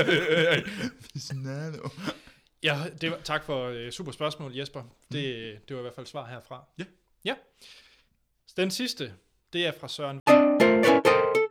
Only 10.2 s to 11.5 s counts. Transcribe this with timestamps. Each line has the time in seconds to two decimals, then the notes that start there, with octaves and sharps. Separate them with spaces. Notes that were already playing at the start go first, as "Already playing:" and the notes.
10.27 C4 D4 D5 D#5 A5
10.60 A3 F4 A#4 C5
10.83 C#4 E4 A#4 B4 C#5 D5
11.05 A4 A#4 C5 D#5 G5
11.35 A4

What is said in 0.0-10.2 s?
det er aficionado. Ja, det var, tak for uh, super spørgsmål, Jesper. Det, det var i hvert fald svar herfra. Ja. Ja. Den sidste, det er fra Søren